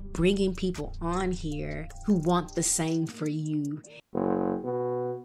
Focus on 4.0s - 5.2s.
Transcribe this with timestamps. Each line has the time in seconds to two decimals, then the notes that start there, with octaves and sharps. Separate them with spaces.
4.14 F#1
4.64 B2